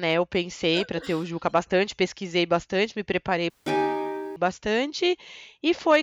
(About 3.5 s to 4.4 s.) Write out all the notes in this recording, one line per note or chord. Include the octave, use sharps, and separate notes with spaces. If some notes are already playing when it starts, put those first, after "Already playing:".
D#4 G4 G#5